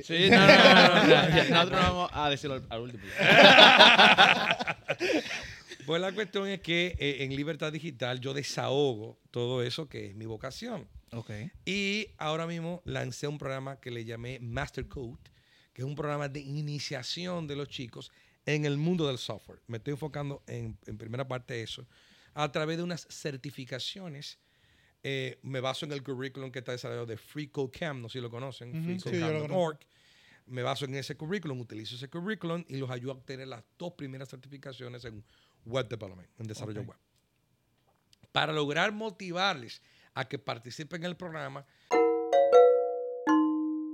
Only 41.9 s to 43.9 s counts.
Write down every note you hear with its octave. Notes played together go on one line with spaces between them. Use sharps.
E4 A#4 F#5 B5
C#5 F5
B4 F5
D#4 C6